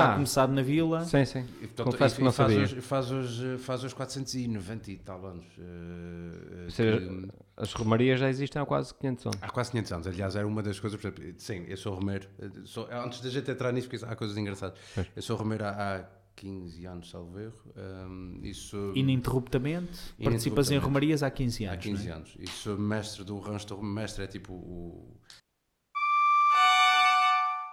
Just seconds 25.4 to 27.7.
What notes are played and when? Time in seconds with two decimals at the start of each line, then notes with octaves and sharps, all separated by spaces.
25.96 D6
26.52 F#5 A5